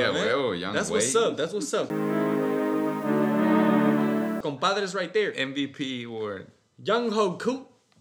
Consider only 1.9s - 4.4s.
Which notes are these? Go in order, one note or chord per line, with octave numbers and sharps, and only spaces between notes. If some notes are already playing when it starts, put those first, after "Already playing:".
Already playing: D#3 G#3 C4
E4
D#4
D3 F#3 A3 D4
D#4
E4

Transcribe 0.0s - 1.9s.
a ¿eh? huevo, Young That's what's up, that's what's up.